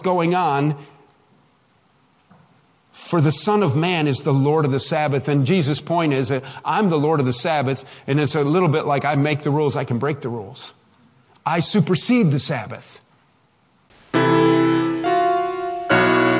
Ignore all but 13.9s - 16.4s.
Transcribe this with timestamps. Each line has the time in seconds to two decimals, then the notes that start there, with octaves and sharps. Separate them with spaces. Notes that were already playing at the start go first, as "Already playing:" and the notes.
14.14 C3 E3 E4 A4
15.04 F4 F#4 F5
15.90 B1 E4 F#4 C#5 F6 F#6